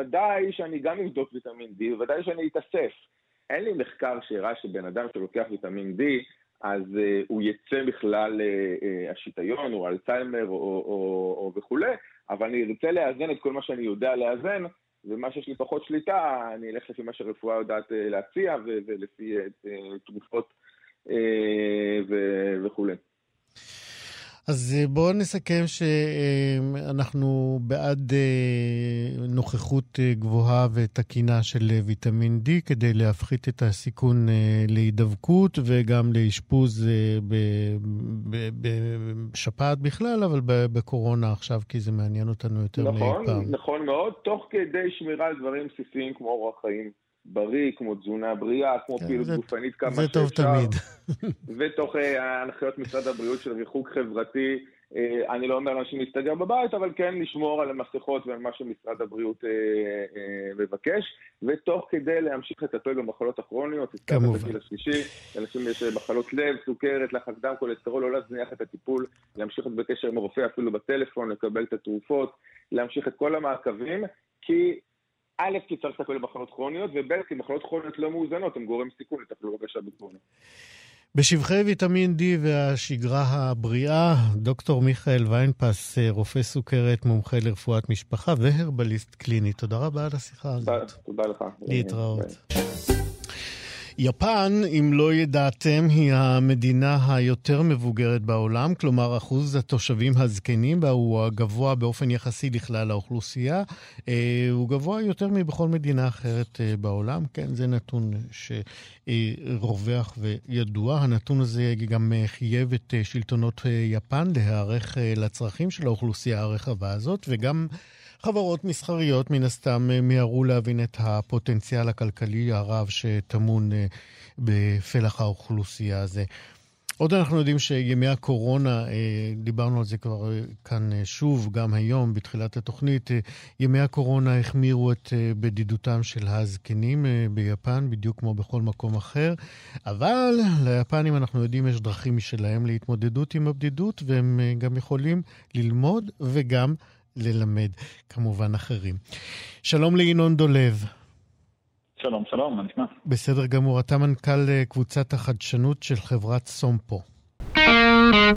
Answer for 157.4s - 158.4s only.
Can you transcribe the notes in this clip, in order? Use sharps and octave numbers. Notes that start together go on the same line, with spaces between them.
D#4
A#3
G#3